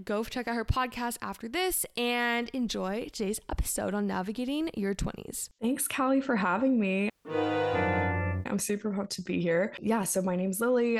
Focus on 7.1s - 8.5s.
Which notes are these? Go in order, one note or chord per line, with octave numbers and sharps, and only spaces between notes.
G#2 D#3 F4 B4
F#2 F3 D4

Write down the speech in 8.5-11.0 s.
I'm super pumped to be here. Yeah, so my name's Lily.